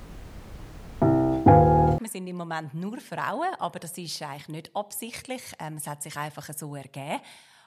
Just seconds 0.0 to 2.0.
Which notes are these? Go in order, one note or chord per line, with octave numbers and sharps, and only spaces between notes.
C2
D#1 B4 F5 G#5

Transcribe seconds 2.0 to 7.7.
Wir sind im Moment nur Frauen, aber das ist eigentlich nicht absichtlich. Ähm, es hat sich einfach so ergeben.